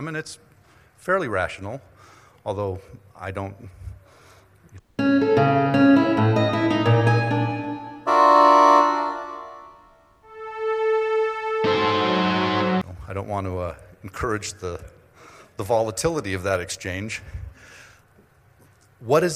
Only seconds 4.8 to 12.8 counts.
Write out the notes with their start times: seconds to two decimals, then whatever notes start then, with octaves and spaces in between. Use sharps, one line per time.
4.99 C#4
5.21 A4
5.37 C#3
5.74 C#4
5.96 E4
6.17 A2
6.36 D#5
6.53 E4
6.70 D#4
6.86 A#2
7.07 G#5
7.31 D4
8.07 D4 F4 F#4 A#4 D5 E5
10.22 A4
11.65 F#3 D#4 C5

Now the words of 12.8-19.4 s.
know, I don't want to uh, encourage the, the volatility of that exchange. What does